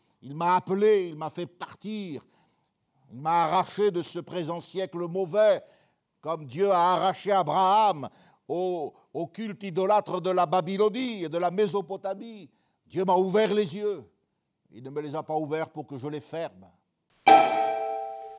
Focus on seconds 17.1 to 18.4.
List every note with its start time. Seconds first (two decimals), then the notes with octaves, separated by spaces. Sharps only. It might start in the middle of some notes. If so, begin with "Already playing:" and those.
17.28 A4 E5 G5